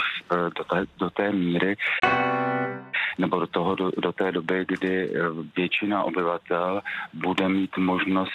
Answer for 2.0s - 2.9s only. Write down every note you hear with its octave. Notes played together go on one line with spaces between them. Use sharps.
C3 G3 B3 F#4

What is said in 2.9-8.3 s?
nebo do, toho, do, do té doby, kdy eh, většina obyvatel bude mít možnost